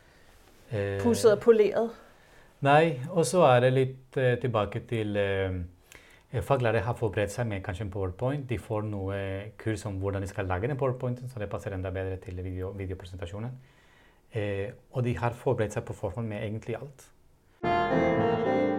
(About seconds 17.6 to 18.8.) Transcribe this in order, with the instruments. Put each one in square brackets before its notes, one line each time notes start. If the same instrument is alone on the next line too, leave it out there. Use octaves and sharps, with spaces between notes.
[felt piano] E1 [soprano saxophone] F4
[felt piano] E2 E3 A3 E4 [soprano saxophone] C4
[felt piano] A2 [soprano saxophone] A#3
[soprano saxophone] A#3
[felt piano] G3 D4 [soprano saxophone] C4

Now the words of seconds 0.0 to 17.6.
Eh, pusset og poleret. Nei, og så er det litt eh, tilbake til eh, Faglærere har forberedt seg med kanskje en powerpoint. De får noe kurs om hvordan de skal lage den powerpointen, så det passer enda bedre til video, videopresentasjonen. Eh, og de har forberedt seg på forhånd med egentlig alt.